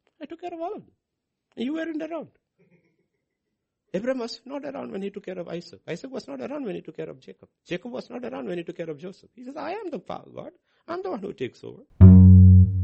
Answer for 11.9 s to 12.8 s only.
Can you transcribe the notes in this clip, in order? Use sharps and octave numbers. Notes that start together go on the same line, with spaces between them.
F#2